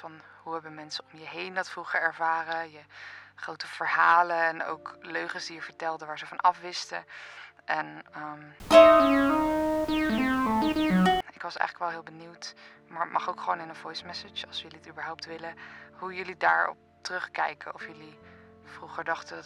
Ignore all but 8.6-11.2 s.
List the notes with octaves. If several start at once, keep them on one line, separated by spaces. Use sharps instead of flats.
D#4 C#5 E5 C6 D#6
C#4
D#4
D#4
A3
C4
A3
D#4
D#4
F#3
F#4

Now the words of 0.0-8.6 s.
van hoe hebben mensen om je heen dat vroeger ervaren. Je grote verhalen en ook leugens die je vertelde waar ze van afwisten. En ehm,